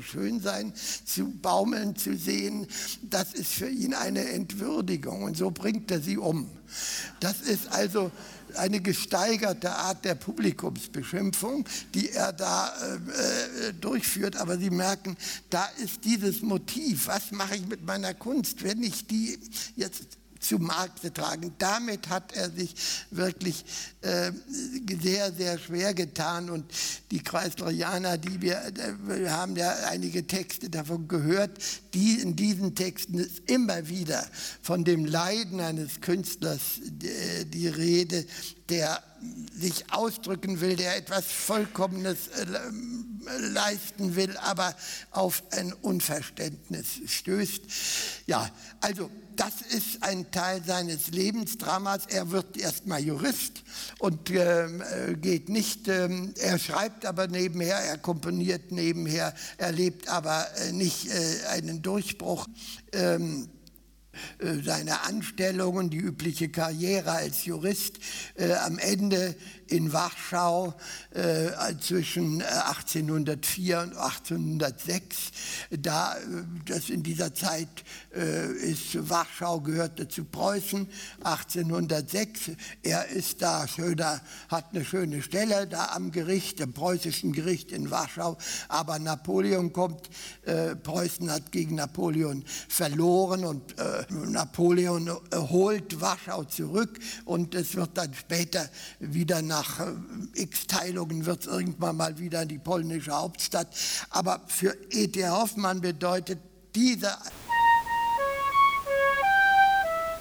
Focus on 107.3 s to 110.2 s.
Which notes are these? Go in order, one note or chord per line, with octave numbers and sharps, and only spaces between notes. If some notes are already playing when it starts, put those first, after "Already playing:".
A#5
A#5
C#5
C#6
C#5
G5
E5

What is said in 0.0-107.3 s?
schön sein, zu baumeln zu sehen. Das ist für ihn eine Entwürdigung und so bringt er sie um. Das ist also eine gesteigerte Art der Publikumsbeschimpfung, die er da äh, äh, durchführt. Aber Sie merken, da ist dieses Motiv, was mache ich mit meiner Kunst, wenn ich die jetzt zu Markte tragen. Damit hat er sich wirklich äh, sehr, sehr schwer getan. Und die Kreislerianer, die wir, äh, wir haben ja einige Texte davon gehört, die in diesen Texten ist immer wieder von dem Leiden eines Künstlers die, äh, die Rede, der sich ausdrücken will, der etwas Vollkommenes äh, leisten will, aber auf ein Unverständnis stößt. Ja, also das ist ein Teil seines Lebensdramas. Er wird erstmal Jurist und ähm, äh, geht nicht, äh, er schreibt aber nebenher, er komponiert nebenher, er lebt aber äh, nicht äh, einen Durchbruch. Ähm, äh, seine Anstellungen, die übliche Karriere als Jurist, äh, am Ende in Warschau äh, zwischen 1804 und 1806. Da, das in dieser Zeit ist Warschau gehörte zu Preußen 1806. Er ist da schöner, hat eine schöne Stelle da am Gericht, im preußischen Gericht in Warschau. Aber Napoleon kommt, Preußen hat gegen Napoleon verloren und Napoleon holt Warschau zurück und es wird dann später wieder nach äh, x Teilungen wird es irgendwann mal wieder die polnische Hauptstadt. Aber für E.T. Hoffmann bedeutet diese